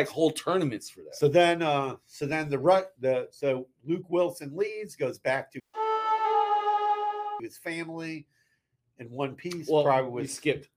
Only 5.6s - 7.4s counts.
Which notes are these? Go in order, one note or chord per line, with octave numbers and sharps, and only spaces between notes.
A4
G#4